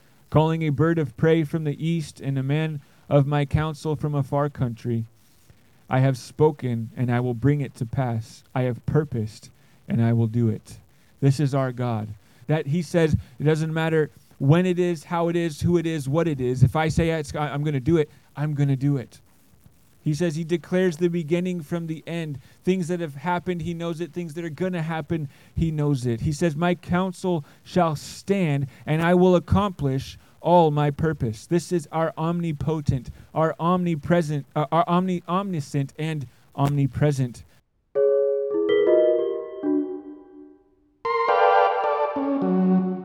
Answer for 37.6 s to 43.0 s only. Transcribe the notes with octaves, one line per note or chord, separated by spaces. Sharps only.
G#4 C#5
E4 G#4
G#4 A#4 B4 B6 G7
F4 F#4 A#4 B4 D#5
G4
D4 F#4
A#4 C6
A4 B4 D5 F5 G5
A4 D5
C#4
F#3